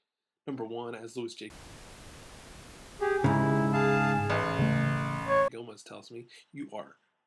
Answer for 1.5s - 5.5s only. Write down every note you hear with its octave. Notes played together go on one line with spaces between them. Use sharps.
G4 G#4
G#2 C#3 E4
G#4 F5 A5
A1
C#3 A3
C#5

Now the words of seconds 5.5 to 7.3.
Gomez tells me, you are,